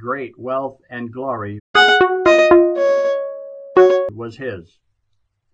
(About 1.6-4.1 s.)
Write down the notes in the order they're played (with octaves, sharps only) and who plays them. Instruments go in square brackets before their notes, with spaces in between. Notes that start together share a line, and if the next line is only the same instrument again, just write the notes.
[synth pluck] G#4 [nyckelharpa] F#5
[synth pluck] F#4
[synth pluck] F4 [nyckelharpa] D#5
[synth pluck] F4
[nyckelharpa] C#5
[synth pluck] F#4 [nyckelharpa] C#5